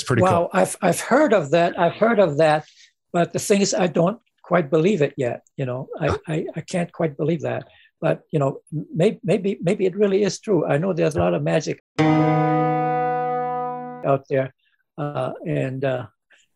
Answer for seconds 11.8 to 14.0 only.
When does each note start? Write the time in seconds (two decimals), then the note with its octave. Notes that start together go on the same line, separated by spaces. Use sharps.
11.99 D#3 B3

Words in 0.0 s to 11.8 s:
pretty well, cool. I've I've heard of that. I've heard of that, but the thing is, I don't quite believe it yet. You know, I, I, I can't quite believe that. But you know, maybe maybe maybe it really is true. I know there's a lot of magic